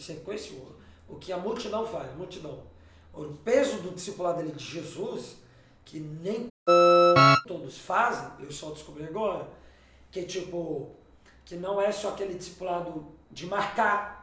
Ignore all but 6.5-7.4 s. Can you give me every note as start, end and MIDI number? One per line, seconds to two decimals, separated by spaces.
6.68 7.16 53
6.68 7.11 88
7.16 7.34 49
7.16 7.34 76
7.16 7.34 85
7.16 7.37 88
7.16 7.37 89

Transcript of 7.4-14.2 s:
todos fazem, eu só descobri agora, que tipo, que não é só aquele discipulado de marcar